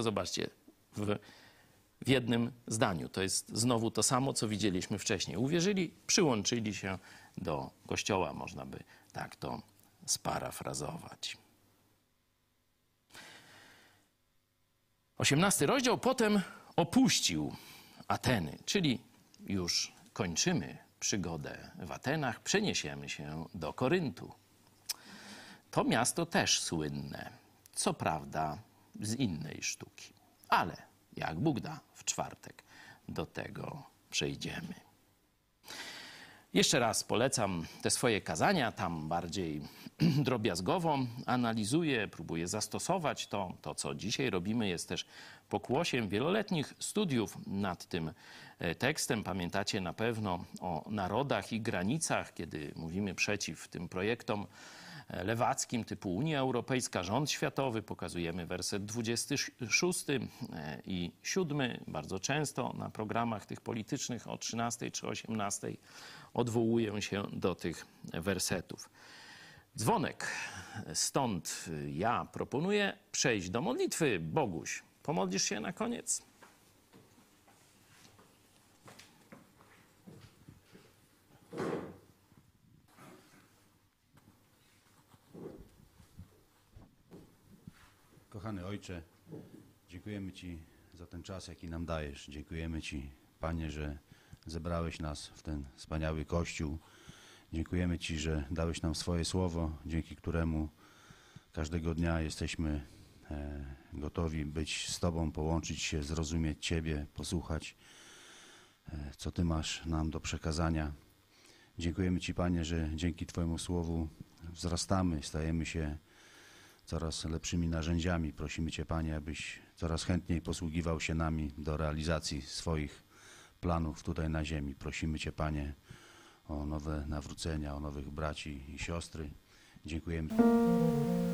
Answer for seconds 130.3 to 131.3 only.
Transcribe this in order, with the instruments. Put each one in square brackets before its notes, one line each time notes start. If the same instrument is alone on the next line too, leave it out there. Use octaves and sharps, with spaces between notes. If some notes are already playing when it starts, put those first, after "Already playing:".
Already playing: [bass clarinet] A3
[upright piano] A#3
[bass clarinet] F3
E3
D3
F3